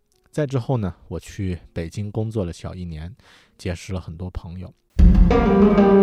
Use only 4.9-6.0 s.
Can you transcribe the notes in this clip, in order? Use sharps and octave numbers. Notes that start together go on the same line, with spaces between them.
F3
F3
A#3
G3
G#3
F3
G3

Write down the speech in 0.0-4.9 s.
再之后呢，我去北京工作了小一年，结识了很多朋友，